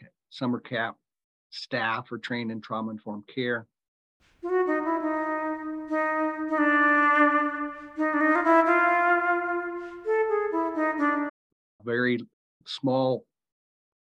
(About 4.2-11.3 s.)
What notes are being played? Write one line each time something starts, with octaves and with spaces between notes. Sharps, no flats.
F4
F#4
D#4
E4
D#4
D#4
D#4
D4
D#4
D4
D#4
F4
E4
F4
A4
G#4
E4
D#4
D4